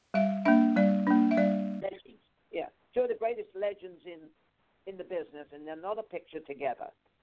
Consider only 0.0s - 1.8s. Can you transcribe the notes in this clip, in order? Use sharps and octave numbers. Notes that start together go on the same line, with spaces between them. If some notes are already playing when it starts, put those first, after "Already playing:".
G3 E5
A#3 D4 E5
G3 D5
A#3 D4
E5
G3 D5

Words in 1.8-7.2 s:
legends. Yeah, two of the greatest legends in in the business, and they're not a picture together.